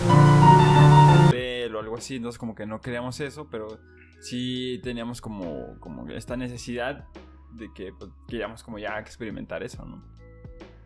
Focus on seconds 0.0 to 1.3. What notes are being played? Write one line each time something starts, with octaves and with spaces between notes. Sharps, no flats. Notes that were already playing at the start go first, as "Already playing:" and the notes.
Already playing: A#2 F3
D3 B5
B5
F#3 A#5
A5
D3 A5
A#5
F3 A5